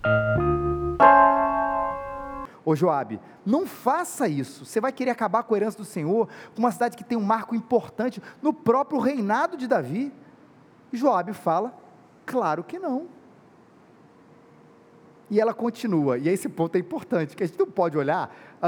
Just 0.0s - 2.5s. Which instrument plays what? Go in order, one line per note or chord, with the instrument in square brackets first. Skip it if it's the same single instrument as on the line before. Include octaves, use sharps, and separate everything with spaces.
[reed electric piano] A2 D#5 F6
D2 F4 D#6
[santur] C#4 C5 [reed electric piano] E5 A5 C6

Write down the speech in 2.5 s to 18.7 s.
ô Joabe, não faça isso. Você vai querer acabar com a herança do Senhor, com uma cidade que tem um marco importante no próprio reinado de Davi. Joabe fala: claro que não. E ela continua, e esse ponto é importante, que a gente não pode olhar a